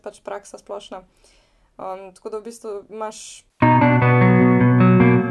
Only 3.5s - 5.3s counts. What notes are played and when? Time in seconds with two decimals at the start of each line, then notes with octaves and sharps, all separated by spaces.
3.62 B2 D#4
3.81 B2 D4
4.02 B2 B3
4.21 F#3
4.41 B2
4.61 B2
4.80 F#3
5.00 B2 A#3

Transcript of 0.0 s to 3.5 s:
pač praksa splošna. Um, tako da v bistvu imaš